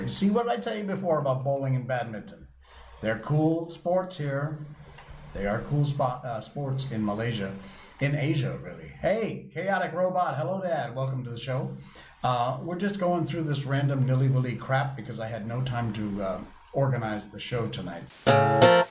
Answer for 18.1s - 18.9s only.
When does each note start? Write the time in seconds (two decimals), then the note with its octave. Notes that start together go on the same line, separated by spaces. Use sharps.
18.27 A2 C#3
18.62 F3 A3 A#4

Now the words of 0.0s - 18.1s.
You see what I tell you before about bowling and badminton? They're cool sports here. They are cool spot, uh, sports in Malaysia, in Asia, really. Hey, Chaotic Robot, hello, Dad. Welcome to the show. Uh, we're just going through this random nilly willy crap because I had no time to uh, organize the show tonight.